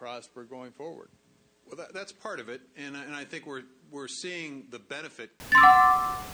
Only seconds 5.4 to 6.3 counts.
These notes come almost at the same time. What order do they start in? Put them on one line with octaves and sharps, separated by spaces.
A6 C6 E6 D6 F#5